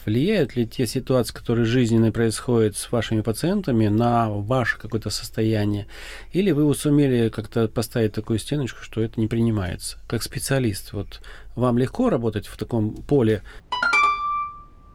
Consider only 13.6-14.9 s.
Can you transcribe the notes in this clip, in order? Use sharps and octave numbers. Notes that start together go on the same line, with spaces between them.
B5
F6
D6
D6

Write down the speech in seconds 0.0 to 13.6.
Влияют ли те ситуации, которые жизненно происходят с вашими пациентами, на ваше какое-то состояние? Или вы сумели как-то поставить такую стеночку, что это не принимается? Как специалист, вот вам легко работать в таком поле,